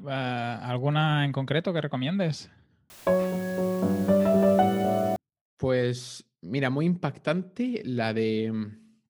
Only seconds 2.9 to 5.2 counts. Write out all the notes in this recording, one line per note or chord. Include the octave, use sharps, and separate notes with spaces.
F#3 C#5
F#3
F#3
G2
G3 D5
E5
G3
D5
A2 F#5
A2